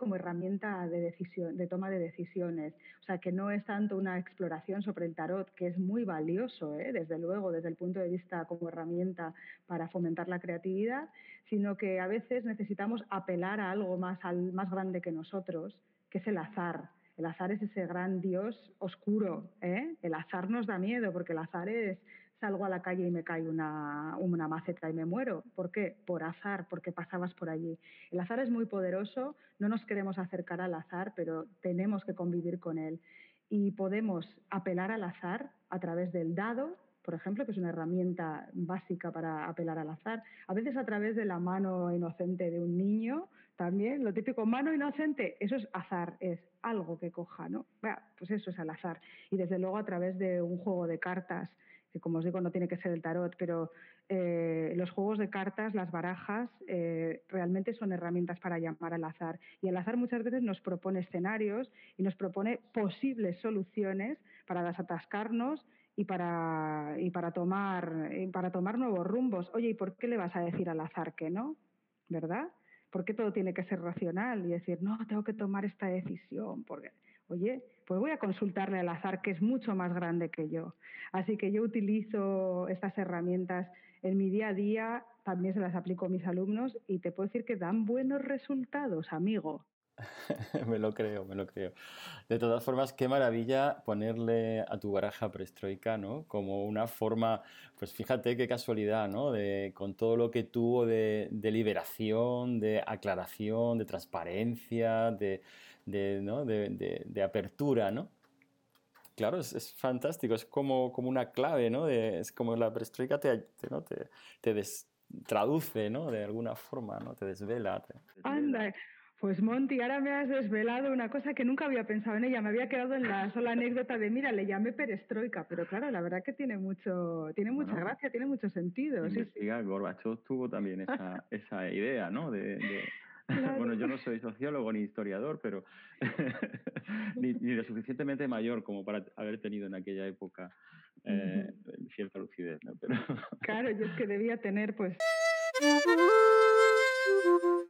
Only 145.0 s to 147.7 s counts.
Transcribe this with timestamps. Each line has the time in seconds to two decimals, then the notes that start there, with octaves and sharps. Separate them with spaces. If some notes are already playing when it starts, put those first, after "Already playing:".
Already playing: E5
145.54 C5
145.61 D4 D5
145.84 F4 A#4
145.93 E4
145.97 F4 C5
146.09 A4
147.06 G4
147.23 F4
147.42 F4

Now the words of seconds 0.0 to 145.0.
como herramienta de decisión, de toma de decisiones. O sea, que no es tanto una exploración sobre el tarot, que es muy valioso, ¿eh? desde luego, desde el punto de vista como herramienta para fomentar la creatividad, sino que a veces necesitamos apelar a algo más, al, más grande que nosotros, que es el azar. El azar es ese gran dios oscuro. ¿eh? El azar nos da miedo porque el azar es salgo a la calle y me cae una, una maceta y me muero. ¿Por qué? Por azar, porque pasabas por allí. El azar es muy poderoso, no nos queremos acercar al azar, pero tenemos que convivir con él. Y podemos apelar al azar a través del dado, por ejemplo, que es una herramienta básica para apelar al azar, a veces a través de la mano inocente de un niño, también, lo típico, mano inocente, eso es azar, es algo que coja, ¿no? pues eso es al azar. Y desde luego a través de un juego de cartas que como os digo no tiene que ser el tarot, pero eh, los juegos de cartas, las barajas, eh, realmente son herramientas para llamar al azar. Y el azar muchas veces nos propone escenarios y nos propone posibles soluciones para desatascarnos y para, y para, tomar, y para tomar nuevos rumbos. Oye, ¿y por qué le vas a decir al azar que no? ¿Verdad? ¿Por qué todo tiene que ser racional y decir, no, tengo que tomar esta decisión? Porque oye, pues voy a consultarle al azar, que es mucho más grande que yo. Así que yo utilizo estas herramientas en mi día a día, también se las aplico a mis alumnos y te puedo decir que dan buenos resultados, amigo. me lo creo, me lo creo. De todas formas, qué maravilla ponerle a tu baraja preestroica, ¿no? Como una forma, pues fíjate qué casualidad, ¿no? De, con todo lo que tuvo de, liberación, de aclaración, de transparencia, de, de, apertura, ¿no? Claro, es, fantástico, es como, como una clave, ¿no? es como la preestroica te, ¿no? te, te traduce, ¿no? De alguna forma, ¿no? Te desvela. Anda, pues Monty, ahora me has desvelado una cosa que nunca había pensado en ella. Me había quedado en la sola anécdota de, mira, le llamé perestroika, pero claro, la verdad que tiene mucho, tiene mucha gracia, tiene mucho sentido. Investiga, sí, Gorbachev tuvo también esa, esa idea, ¿no? de, Bueno, yo no soy sociólogo ni historiador, pero ni, lo suficientemente mayor como para haber tenido en aquella época eh, cierta lucidez. ¿no? Pero... claro, yo es que debía tener, pues